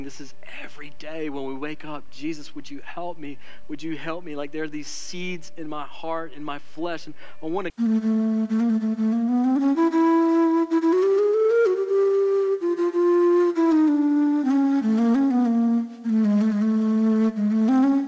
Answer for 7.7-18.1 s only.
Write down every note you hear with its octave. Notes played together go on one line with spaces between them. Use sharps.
A#3
A3
A3
A3
A#3
A3
A3
A3
A#3
B3
C4
D4
C#4
E4
E4
E4
E4
F#4
G4
G#4
A4
A#4
F#4
G4
G4
F4
F4
F4
E4
D#4
D4
C4
C#4
A3
A#3
C#4
B3
A#3
A#3
A3
G#3
A3
G#3
A3
G#3
A3
C4
C#4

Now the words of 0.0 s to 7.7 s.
This is every day when we wake up. Jesus, would you help me? Would you help me? Like there are these seeds in my heart, in my flesh, and I want to